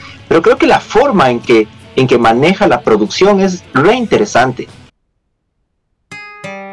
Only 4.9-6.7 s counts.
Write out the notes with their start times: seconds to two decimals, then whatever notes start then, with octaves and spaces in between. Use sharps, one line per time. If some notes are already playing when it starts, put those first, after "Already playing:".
6.11 G#4
6.44 G3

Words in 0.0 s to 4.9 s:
Pero creo que la forma en que, en que maneja la producción es re interesante.